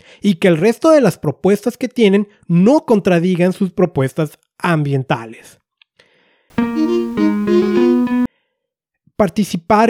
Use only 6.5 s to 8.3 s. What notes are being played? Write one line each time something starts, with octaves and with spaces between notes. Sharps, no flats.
A#3
D#4
F4
G#3 D#4
G#3 F4
G#3 F#4
F4
B3
B3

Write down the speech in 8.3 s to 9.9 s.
Participar